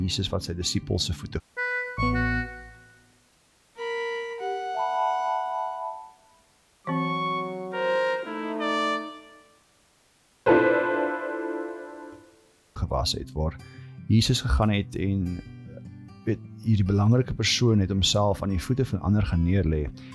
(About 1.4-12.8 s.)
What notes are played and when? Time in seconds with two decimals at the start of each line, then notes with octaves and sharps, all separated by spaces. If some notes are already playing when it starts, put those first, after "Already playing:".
1.57 B4
1.98 A1 B3 C#6
2.14 F#4
3.76 A#4 B5
4.40 G4 F#5
4.75 E5 A5 B5
6.87 E3 F#3 C4 C#6
7.74 A#4 C5
8.26 A3 D#4 E4
8.60 D5
10.46 D4 E4 F4 A4 B4 C5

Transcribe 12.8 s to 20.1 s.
gewas het waar Jesus gegaan het en weet hierdie belangrike persoon het homself aan die voete van ander gaan neerlê